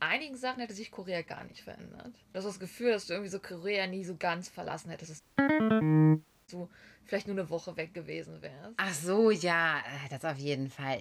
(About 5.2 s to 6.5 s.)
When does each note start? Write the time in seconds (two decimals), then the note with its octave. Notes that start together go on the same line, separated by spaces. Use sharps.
5.39 C#4
5.49 D#4
5.60 A3
5.71 A3
5.81 D#3